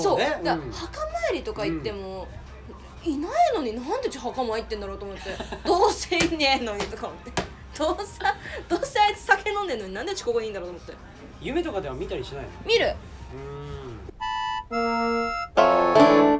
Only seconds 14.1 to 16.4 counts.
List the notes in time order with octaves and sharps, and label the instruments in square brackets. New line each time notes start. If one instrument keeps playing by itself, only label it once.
[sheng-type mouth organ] A5 B5
[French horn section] A#3 [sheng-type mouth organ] F5 E6
[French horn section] F2 [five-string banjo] F#3 F4 E5 [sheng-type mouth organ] A4 C#5 G#5
[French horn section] G#2 D3 E3 [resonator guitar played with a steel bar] A3 D4 [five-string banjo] E4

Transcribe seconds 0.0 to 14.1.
そう。だ墓参りとか行っても、いないのになんでうち墓参ってんだろうと思って。どうせいねえのにとか思って。どうせどうせあいつ酒飲んでんのになんでうちここにいんだろうと思って。夢とかでは見たりしないの？見る。うん。